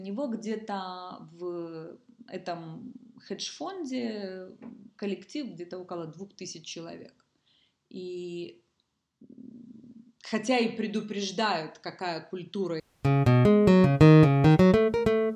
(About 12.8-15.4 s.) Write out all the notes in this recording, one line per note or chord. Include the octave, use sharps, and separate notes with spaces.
C#3
B2
G#3
F#3
C#3
D#3
C#3
D#3
F#3
A3
A#4
A3